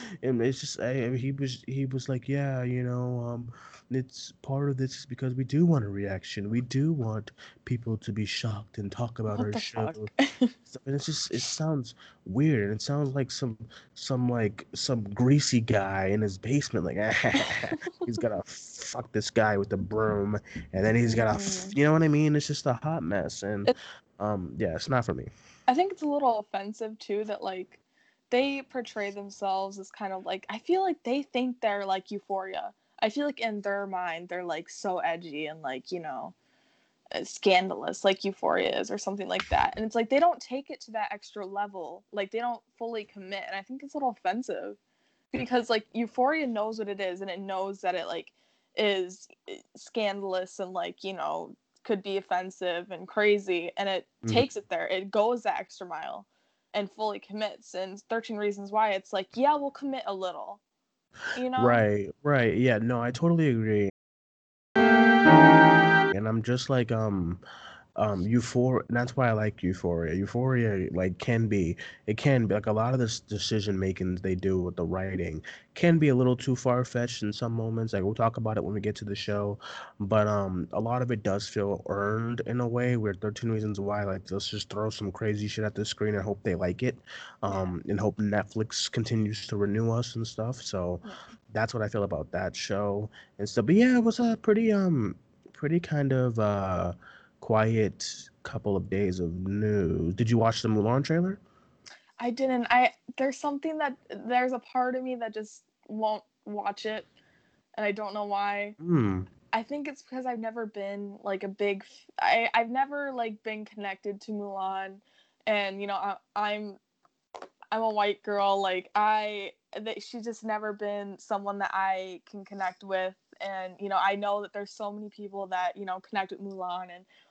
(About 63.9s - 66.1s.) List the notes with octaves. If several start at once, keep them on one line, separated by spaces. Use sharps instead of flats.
A3 A#3 G4
D#3 E3 A3 C#4 D#4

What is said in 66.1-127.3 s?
And I'm just like um um euphoria that's why i like euphoria. Euphoria like can be it can be like a lot of this decision making they do with the writing can be a little too far-fetched in some moments like we'll talk about it when we get to the show but um a lot of it does feel earned in a way where 13 reasons why like let's just throw some crazy shit at the screen and hope they like it um and hope netflix continues to renew us and stuff so that's what i feel about that show and stuff but yeah it was a pretty um pretty kind of uh quiet couple of days of news. Did you watch the Mulan trailer? I didn't. I there's something that there's a part of me that just won't watch it, and I don't know why. Hmm. I think it's because I've never been like a big. I I've never like been connected to Mulan, and you know I, I'm I'm a white girl. Like I that she's just never been someone that I can connect with, and you know I know that there's so many people that you know connect with Mulan and